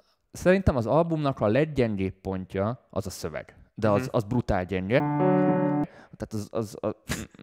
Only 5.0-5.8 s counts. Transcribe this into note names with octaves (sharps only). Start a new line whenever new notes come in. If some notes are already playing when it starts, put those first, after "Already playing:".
Already playing: D3
F#3
D3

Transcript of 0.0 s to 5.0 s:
szerintem az albumnak a leggyengébb pontja az a szöveg. de az, az brutál gyenge.